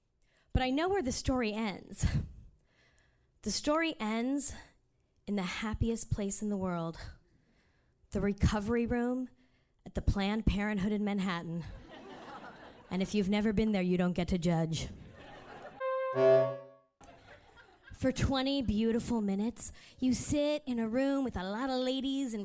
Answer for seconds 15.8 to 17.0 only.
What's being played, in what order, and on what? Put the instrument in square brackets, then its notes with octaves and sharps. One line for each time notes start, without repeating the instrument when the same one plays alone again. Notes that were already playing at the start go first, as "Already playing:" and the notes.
Already playing: [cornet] C5
[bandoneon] C3 [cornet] C#5